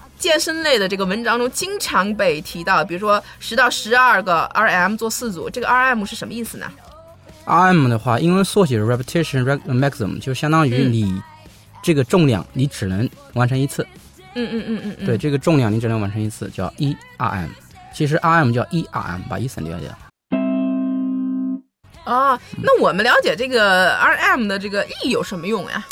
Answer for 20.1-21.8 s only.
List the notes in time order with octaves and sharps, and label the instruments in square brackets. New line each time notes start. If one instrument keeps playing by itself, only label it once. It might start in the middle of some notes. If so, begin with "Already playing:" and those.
[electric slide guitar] G3 C4 D#4 E5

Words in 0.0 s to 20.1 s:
健身类的这个文章中经常被提到，比如说十到十二个 RM 做四组，这个 RM 是什么意思呢？RM 的话，英文缩写是 repetition maximum，就相当于你 这个重量你只能完成一次。嗯嗯嗯嗯嗯。对，这个重量你只能完成一次，叫 E R M。其实 RM 叫 E R M，把一省掉掉。